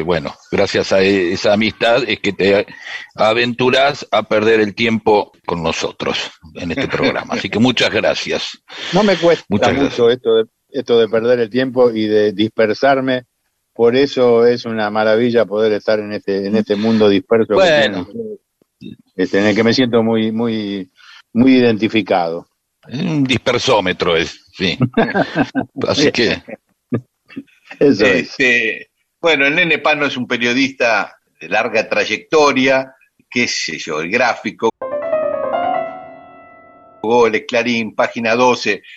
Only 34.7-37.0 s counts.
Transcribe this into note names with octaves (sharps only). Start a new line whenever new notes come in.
C5
D5
E5
D#5
D5
C#5
C5
F5
F#5
E5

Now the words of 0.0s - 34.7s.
bueno, gracias a esa amistad es que te aventuras a perder el tiempo con nosotros en este programa. Así que muchas gracias. No me cuesta mucho esto de, esto de perder el tiempo y de dispersarme. Por eso es una maravilla poder estar en este, en este mundo disperso. Bueno. este, en el que me siento muy, muy, muy identificado. Un dispersómetro es, sí. Así que. Eso este, Bueno, el Nene Pano es un periodista de larga trayectoria, qué sé yo, el gráfico,